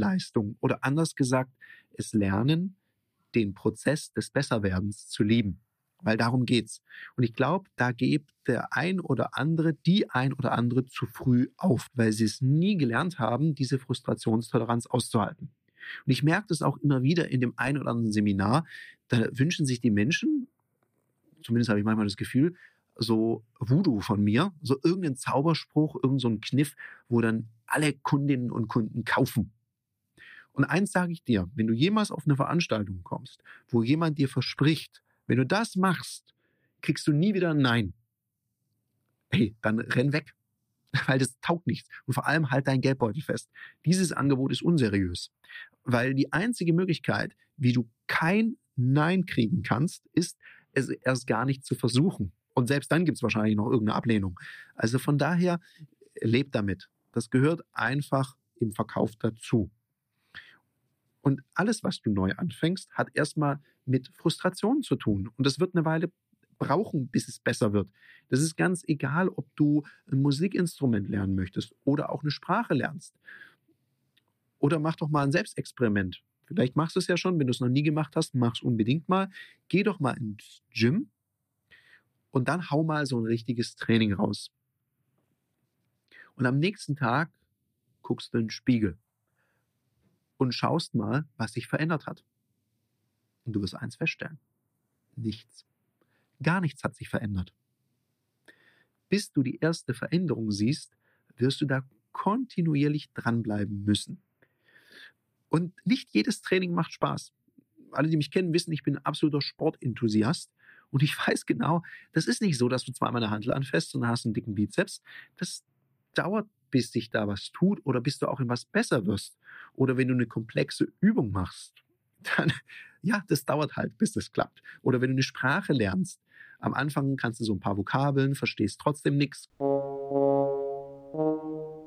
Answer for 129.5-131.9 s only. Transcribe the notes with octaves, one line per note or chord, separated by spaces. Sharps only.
C#3
C#3
D#3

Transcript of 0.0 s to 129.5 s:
Leistung. Oder anders gesagt, es lernen, den Prozess des Besserwerdens zu lieben. Weil darum geht's. Und ich glaube, da gibt der ein oder andere, die ein oder andere zu früh auf, weil sie es nie gelernt haben, diese Frustrationstoleranz auszuhalten. Und ich merke das auch immer wieder in dem ein oder anderen Seminar. Da wünschen sich die Menschen, zumindest habe ich manchmal das Gefühl, so Voodoo von mir, so irgendeinen Zauberspruch, irgendeinen so Kniff, wo dann alle Kundinnen und Kunden kaufen. Und eins sage ich dir, wenn du jemals auf eine Veranstaltung kommst, wo jemand dir verspricht, wenn du das machst, kriegst du nie wieder ein Nein. Hey, dann renn weg, weil das taugt nichts. Und vor allem halt dein Geldbeutel fest. Dieses Angebot ist unseriös, weil die einzige Möglichkeit, wie du kein Nein kriegen kannst, ist, es erst gar nicht zu versuchen. Und selbst dann gibt es wahrscheinlich noch irgendeine Ablehnung. Also von daher, lebt damit. Das gehört einfach im Verkauf dazu. Und alles, was du neu anfängst, hat erstmal mit Frustration zu tun. Und das wird eine Weile brauchen, bis es besser wird. Das ist ganz egal, ob du ein Musikinstrument lernen möchtest oder auch eine Sprache lernst. Oder mach doch mal ein Selbstexperiment. Vielleicht machst du es ja schon, wenn du es noch nie gemacht hast, mach es unbedingt mal. Geh doch mal ins Gym und dann hau mal so ein richtiges Training raus. Und am nächsten Tag guckst du in den Spiegel und schaust mal, was sich verändert hat. Und du wirst eins feststellen. Nichts. Gar nichts hat sich verändert. Bis du die erste Veränderung siehst, wirst du da kontinuierlich dranbleiben müssen. Und nicht jedes Training macht Spaß. Alle, die mich kennen, wissen, ich bin ein absoluter Sportenthusiast. Und ich weiß genau, das ist nicht so, dass du zweimal eine Handel anfasst und hast einen dicken Bizeps. Das dauert bis sich da was tut oder bis du auch in was besser wirst. Oder wenn du eine komplexe Übung machst, dann, ja, das dauert halt, bis das klappt. Oder wenn du eine Sprache lernst, am Anfang kannst du so ein paar Vokabeln, verstehst trotzdem nichts,